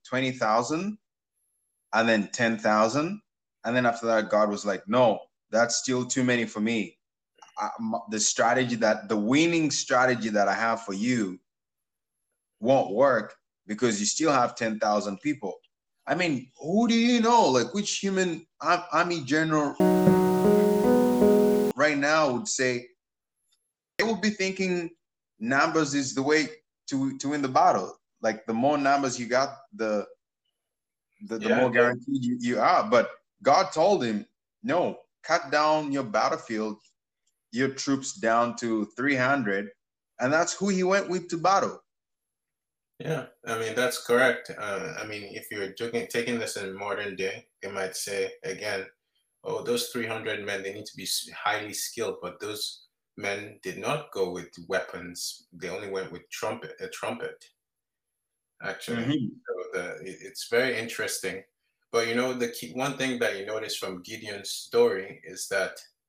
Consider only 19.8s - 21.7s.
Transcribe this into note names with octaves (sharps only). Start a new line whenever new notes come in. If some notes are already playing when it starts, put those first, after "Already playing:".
Already playing: F#3 D#4
F#3
G#3
B3
G#3